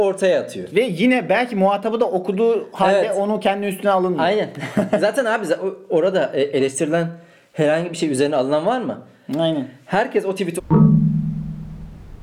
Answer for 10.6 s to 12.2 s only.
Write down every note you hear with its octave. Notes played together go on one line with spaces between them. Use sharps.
D#3 E3 G3 A3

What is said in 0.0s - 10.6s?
ortaya atıyor. Ve yine belki muhatabı da okuduğu halde Evet. onu kendi üstüne alınmıyor. Aynen. Zaten abi orada e, eleştirilen herhangi bir şey üzerine alınan var mı? Aynen. Herkes o tweet'i